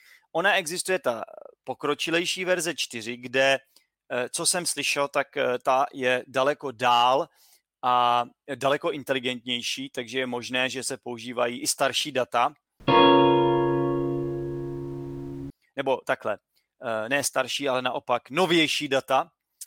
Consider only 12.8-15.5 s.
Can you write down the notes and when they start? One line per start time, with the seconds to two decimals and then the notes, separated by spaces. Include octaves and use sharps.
12.88 C#3 C#4 F4 A#4 B4 C#5